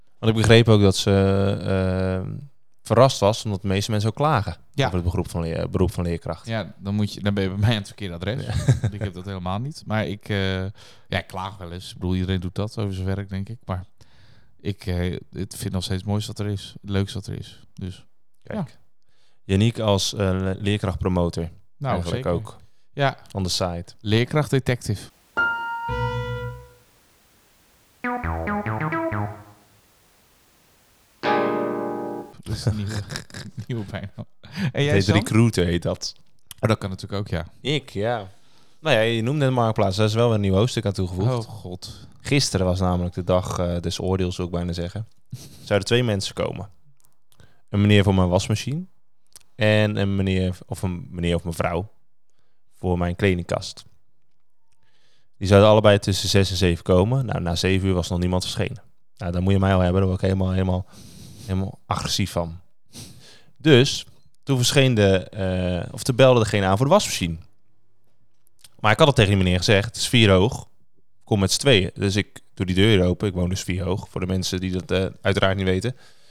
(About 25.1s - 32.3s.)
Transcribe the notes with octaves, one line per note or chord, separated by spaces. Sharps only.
A#5 F6
B1 A#2 B4
B3
E2
G#3
A2
D#3
E4
G#2
D2 A#2 G3 G#3 G4 G#4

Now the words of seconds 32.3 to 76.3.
Dat is nieuwe bijnaam. En jij, Deze recruiter heet dat. Oh, dat kan natuurlijk ook, ja. Ik, ja. Nou ja, je noemde het Marktplaats. Daar is wel weer een nieuw hoofdstuk aan toegevoegd. Oh, god. Gisteren was namelijk de dag eh, des oordeels, zou ik bijna zeggen. Zouden twee mensen komen. Een meneer voor mijn wasmachine. En een meneer of een meneer of mevrouw voor mijn kledingkast. Die zouden allebei tussen zes en zeven komen. Nou, na zeven uur was nog niemand verschenen. Nou, dan moet je mij al hebben. Daar word ik helemaal, helemaal, helemaal agressief van. Dus toen verscheen de, eh, of te belde degene aan voor de wasmachine. Maar ik had het tegen die meneer gezegd. Het is vier hoog kom met z'n tweeën. Dus ik doe die deur open. Ik woon dus vier hoog. Voor de mensen die dat eh, uiteraard niet weten.